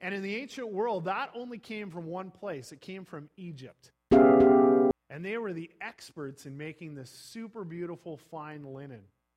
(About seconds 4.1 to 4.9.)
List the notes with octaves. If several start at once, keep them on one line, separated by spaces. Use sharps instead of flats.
B3 C#4 G4 G#4 E5 F5
G4